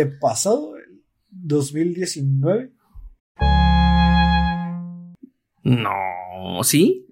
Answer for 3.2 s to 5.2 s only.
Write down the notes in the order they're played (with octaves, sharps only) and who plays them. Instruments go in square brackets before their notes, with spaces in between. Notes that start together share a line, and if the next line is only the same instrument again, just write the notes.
[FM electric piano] C#2 [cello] F3 [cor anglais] G#5